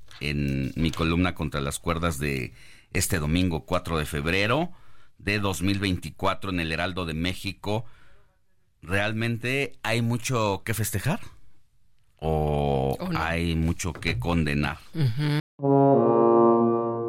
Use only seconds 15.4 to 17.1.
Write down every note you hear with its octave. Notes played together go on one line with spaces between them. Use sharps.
C#3
A#2
A#2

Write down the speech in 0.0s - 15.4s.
en mi columna contra las cuerdas de este domingo 4 de febrero de 2024 en el Heraldo de México. ¿Realmente hay mucho que festejar? ¿O, hay mucho que condenar?